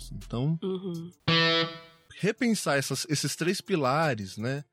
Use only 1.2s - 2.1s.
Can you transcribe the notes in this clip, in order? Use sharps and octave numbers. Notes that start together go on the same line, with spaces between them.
E3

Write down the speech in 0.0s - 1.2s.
assim. Então, Uhum.